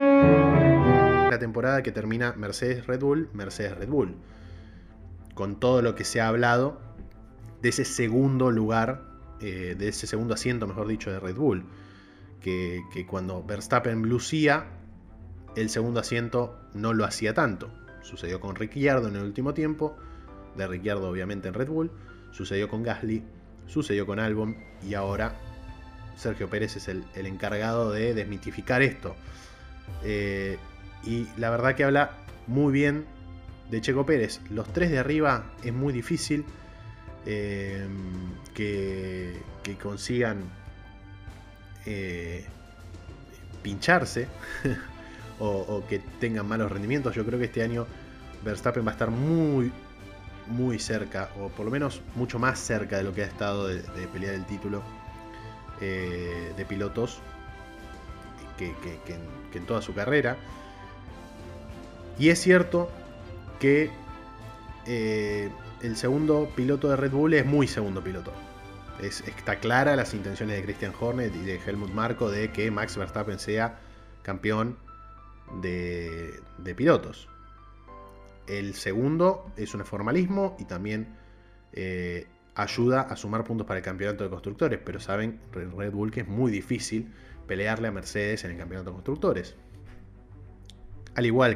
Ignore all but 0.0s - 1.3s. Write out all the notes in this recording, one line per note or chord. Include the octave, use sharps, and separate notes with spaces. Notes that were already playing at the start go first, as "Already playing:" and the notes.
Already playing: C#4
E2 D3
E2 C#3 E3 E4
E2 B2 G4